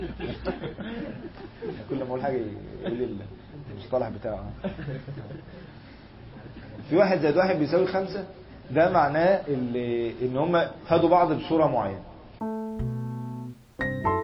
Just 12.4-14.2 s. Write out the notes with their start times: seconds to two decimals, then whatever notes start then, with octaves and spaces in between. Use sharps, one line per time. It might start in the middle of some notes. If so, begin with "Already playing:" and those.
12.41 A3
12.79 B2
13.79 F1 G2 C4 A#6
14.04 F#2 D#4 E4 A4 C6